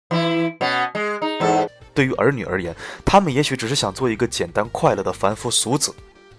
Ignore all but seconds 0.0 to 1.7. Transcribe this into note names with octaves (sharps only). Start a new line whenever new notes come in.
E3 E4
B2 C#4
G#3
D#4
E2 G#2 A4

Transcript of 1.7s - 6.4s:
对于儿女而言，他们也许只是想做一个简单快乐的凡夫俗子。